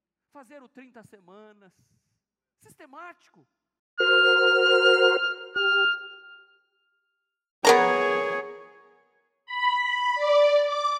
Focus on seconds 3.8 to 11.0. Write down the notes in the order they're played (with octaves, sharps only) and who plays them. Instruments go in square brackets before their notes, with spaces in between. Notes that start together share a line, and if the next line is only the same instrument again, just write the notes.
[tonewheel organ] F#4 A#4 C5 [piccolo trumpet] F6
[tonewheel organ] G4 [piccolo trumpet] F6
[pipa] B3 A#4 A#5 [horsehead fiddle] G#4 C#5
[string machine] B5
D5
D6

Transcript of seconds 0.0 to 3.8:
fazer o 30 semanas, sistemático.